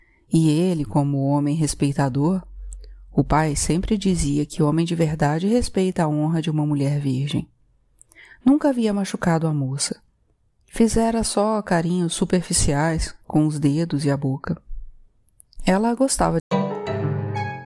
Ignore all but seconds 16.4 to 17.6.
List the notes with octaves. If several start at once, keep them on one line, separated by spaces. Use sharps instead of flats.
D3 E3 G3 B4
G#4 A4 A#5
F1 G#2 G4 E5
D3
G#5 C#7